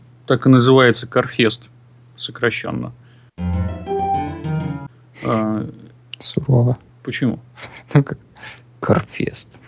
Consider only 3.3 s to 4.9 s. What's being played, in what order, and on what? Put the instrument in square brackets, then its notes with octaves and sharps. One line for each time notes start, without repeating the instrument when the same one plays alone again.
[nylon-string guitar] F2
G#2
E5
G4
G5
D3
E4
D#3
C#3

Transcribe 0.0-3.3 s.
Так и называется Карфест, сокращенно.